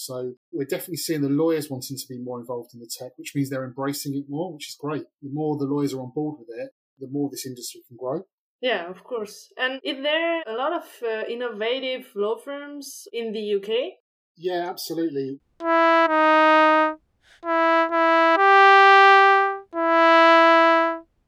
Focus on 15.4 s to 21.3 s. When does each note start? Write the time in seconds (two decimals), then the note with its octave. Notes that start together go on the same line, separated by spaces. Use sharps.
15.63 E4
16.08 D#4
17.45 E4
17.91 E4
18.37 G4
19.75 E4